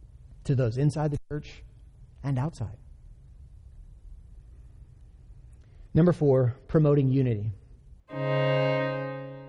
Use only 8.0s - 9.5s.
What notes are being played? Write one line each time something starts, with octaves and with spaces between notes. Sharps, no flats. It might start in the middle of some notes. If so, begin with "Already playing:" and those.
C#3 D#4 C5